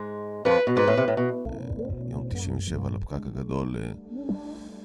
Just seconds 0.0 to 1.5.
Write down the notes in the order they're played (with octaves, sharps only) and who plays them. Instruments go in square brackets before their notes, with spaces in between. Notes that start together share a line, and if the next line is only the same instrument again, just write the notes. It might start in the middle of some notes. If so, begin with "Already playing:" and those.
Already playing: [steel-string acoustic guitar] G#2 G#3
[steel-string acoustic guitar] F2 F3 [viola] B4
[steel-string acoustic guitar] B2
[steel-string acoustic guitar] G#2 [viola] B4
[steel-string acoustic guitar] A2
C3
A2
B2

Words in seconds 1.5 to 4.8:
אה, יום 97 לפקק הגדול.